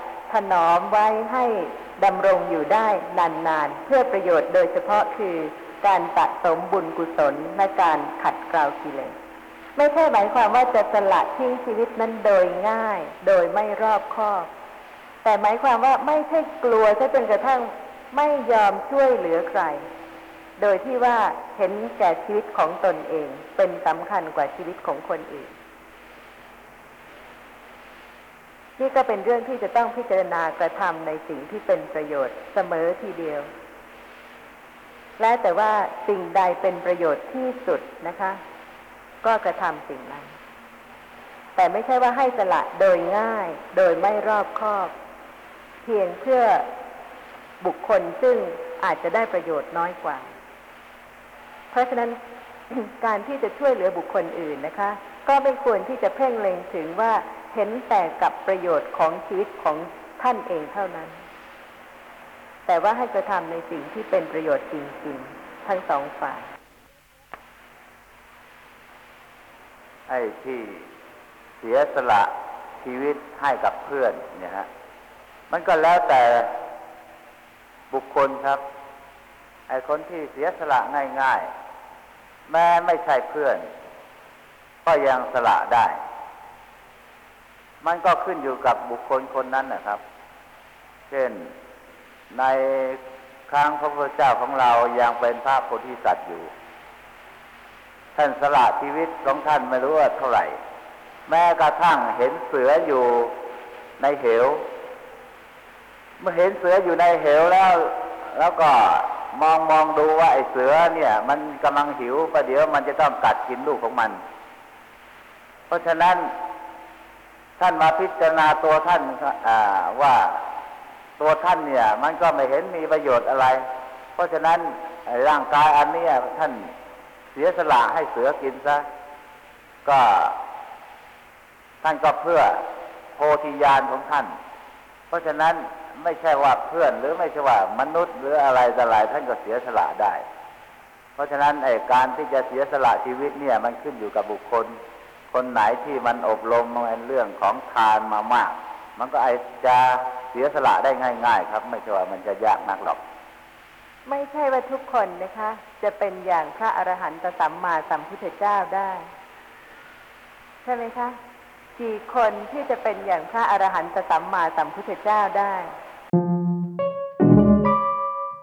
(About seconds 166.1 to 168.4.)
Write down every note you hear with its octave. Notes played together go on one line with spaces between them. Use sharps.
F3
C#5
B2 E3 G#3 D4 F#4
D2 G#3 D5
C#5 B5 D6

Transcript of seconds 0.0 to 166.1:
ถนอมไว้ให้ดำรงอยู่ได้นานๆ เพื่อประโยชน์โดยเฉพาะคือการสะสมบุญกุศลและการขัดเกลากิเลสไม่ใช่หมายความว่าจะสละทิ้งชีวิตนั้นโดยง่าย โดยไม่รอบคอบแต่หมายความว่าไม่ใช่กลัวซะจนกระทั่งไม่ยอมช่วยเหลือใครโดยที่ว่าเห็นแก่ชีวิตของตนเองเป็นสำคัญกว่าชีวิตของคนอื่นนี่ก็เป็นเรื่องที่จะต้องพิจารณากระทำในสิ่งที่เป็นประโยชน์เสมอทีเดียวและแต่ว่าสิ่งใดเป็นประโยชน์ที่สุดนะคะก็กระทำสิ่งนั้นแต่ไม่ใช่ว่าให้สละโดยง่าย โดยไม่รอบคอบเพียงเพื่อบุคคลซึ่งอาจจะได้ประโยชน์น้อยกว่าเพราะฉะนั้นการที่จะช่วยเหลือบุคคลอื่นนะคะก็ไม่ควรที่จะเพ่งเล็งถึงว่าเห็นแต่กับประโยชน์ของชีวิตของท่านเองเท่านั้นแต่ว่าให้กระทำในสิ่งที่เป็นประโยชน์จริงๆ ทั้งสองฝ่ายไอ้ที่เสียสละชีวิตให้กับเพื่อนเนี่ยฮะมันก็แล้วแต่บุคคลครับไอ้คนที่เสียสละง่ายๆ แม้ไม่ใช่เพื่อนก็ยังสละได้มันก็ขึ้นอยู่กับบุคคลคนนั้นนะครับเช่นในครั้งพระพุทธเจ้าของเรายังเป็นพระโพธิสัตว์อยู่ท่านสละชีวิตของท่านไม่รู้ว่าเท่าไหร่แม้กระทั่งเห็นเสืออยู่ในเหวเมื่อเห็นเสืออยู่ในเหวแล้วแล้วก็มองมองดูว่าไอ้เสือเนี่ย มันกำลังหิวประเดี๋ยวมันจะต้องกัดกินลูกของมันเพราะฉะนั้นท่านมาพิจารณาตัวท่านว่าตัวท่านเนี่ย มันก็ไม่เห็นมีประโยชน์อะไรเพราะฉะนั้นร่างกายอันนี้ท่านเสียสละให้เสือกินซะก็ท่านก็เพื่อโพธิญาณของท่านเพราะฉะนั้นไม่ใช่ว่าเพื่อนหรือไม่ใช่ว่ามนุษย์หรืออะไรแต่อะไรท่านก็เสียสละได้เพราะฉะนั้นไอ้การที่จะเสียสละชีวิตเนี่ย มันขึ้นอยู่กับบุคคลคนไหนที่มันอบรมในเรื่องของทานมามากมันก็ไอจะเสียสละได้ง่าย ๆ ครับ ไม่ใช่ว่ามันจะยากนักหรอกไม่ใช่ว่าทุกคนนะคะจะเป็นอย่างพระอรหันตสัมมาสัมพุทธเจ้าได้ใช่ไหมคะกี่คนที่จะเป็นอย่างพระอรหันตสัมมาสัมพุทธเจ้าได้